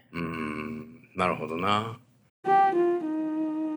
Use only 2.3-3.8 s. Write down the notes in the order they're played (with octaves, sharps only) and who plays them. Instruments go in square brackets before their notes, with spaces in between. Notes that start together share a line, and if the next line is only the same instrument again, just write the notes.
[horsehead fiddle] G4
F4
D#4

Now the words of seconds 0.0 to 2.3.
うん。なるほどな。